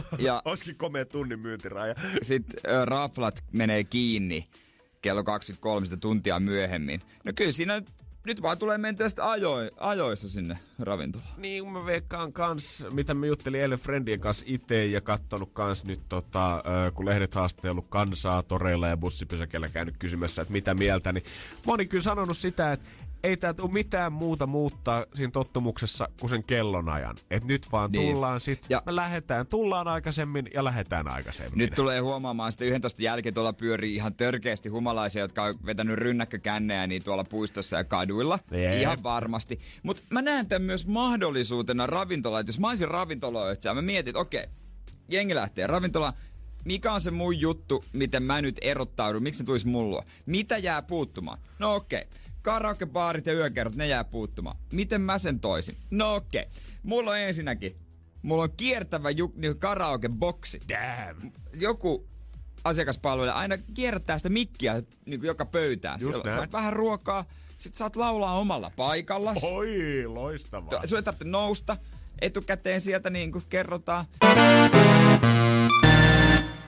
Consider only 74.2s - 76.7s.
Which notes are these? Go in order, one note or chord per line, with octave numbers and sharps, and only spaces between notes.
G3 A3 B4
A#2 A#3 D4
C3 E3 G#3
A#2
D6
A#1 D#3 A6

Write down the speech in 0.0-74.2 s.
Ja- Olisikin komea tunnin myyntiraja. Sitten raflat menee kiinni kello 23 sitä tuntia myöhemmin. No kyllä siinä nyt, vaan tulee mentyä sitten ajo, ajoissa sinne ravintolaan. Niin, mä veikkaan kans, mitä mä juttelin eilen Friendien kanssa itse ja kattonut kans nyt, tota, kun lehdet haastellut kansaa toreilla ja bussipysäkellä käynyt kysymässä, että mitä mieltä, niin moni kyllä sanonut sitä, että ei tää tule mitään muuta muuttaa siinä tottumuksessa kuin sen kellonajan. Että nyt vaan Niin. tullaan sit, Ja- me lähetään, tullaan aikaisemmin ja lähetään aikaisemmin. Nyt tulee huomaamaan sitten 11 jälkeen tuolla pyörii ihan törkeästi humalaisia, jotka on vetänyt rynnäkkökännejä niin tuolla puistossa ja kaduilla. Jep. Ihan varmasti. Mutta mä näen tämän myös mahdollisuutena ravintola. Että jos mä olisin ravintoloitsija, mä mietin, että okei, jengi lähtee ravintolaan. Mikä on se mun juttu, miten mä nyt erottaudun? Miksi se tulisi mulla? Mitä jää puuttumaan? No okei. Karaokebaarit ja yökerrot, ne jää puuttumaan. Miten mä sen toisin? No okei. Mulla on ensinnäkin, mulla on kiertävä ju- niin karaoke-boksi Damn. joku asiakaspalvelija aina kierrättää sitä mikkiä niin kuin joka pöytään. Just Siellä näin. saat vähän ruokaa, sit saat laulaa omalla paikalla. Oi, loistavaa. Sun ei tarvitse nousta. Etukäteen sieltä niin kuin kerrotaan,